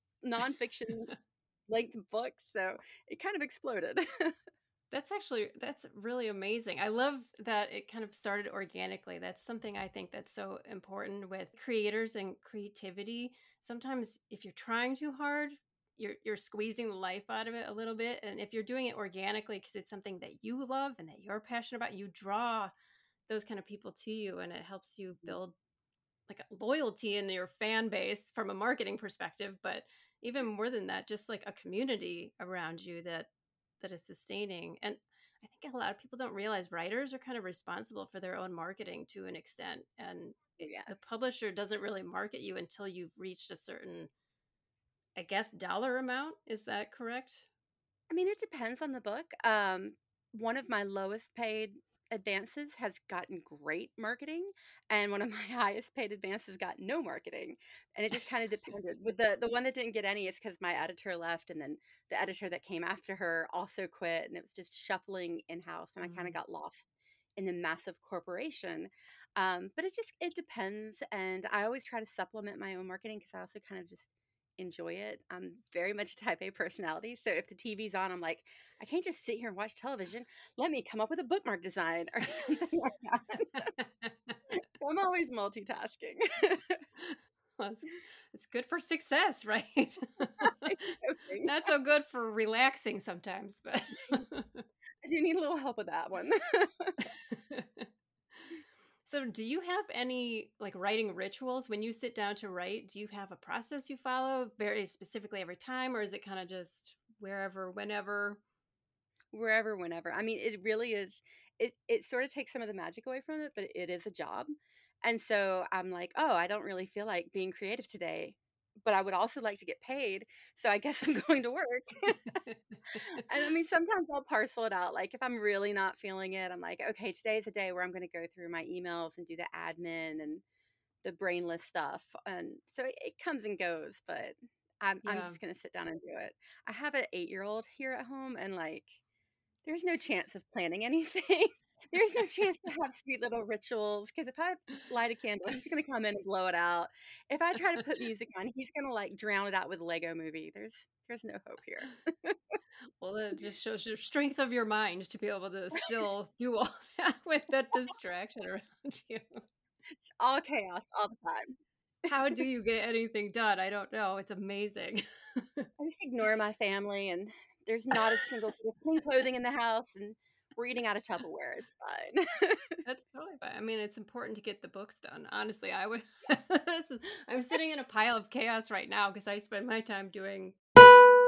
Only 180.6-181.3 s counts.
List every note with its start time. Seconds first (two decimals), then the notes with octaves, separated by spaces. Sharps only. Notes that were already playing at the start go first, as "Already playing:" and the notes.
180.76 B4